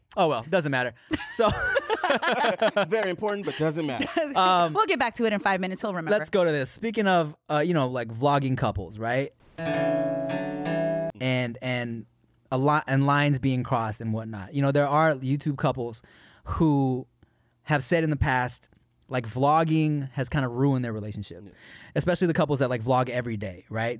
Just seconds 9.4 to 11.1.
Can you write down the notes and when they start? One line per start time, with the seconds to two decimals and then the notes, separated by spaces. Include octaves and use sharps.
9.58 E3
9.65 D3
9.73 C#3 E3
10.29 D3 F#3
10.65 E3 G3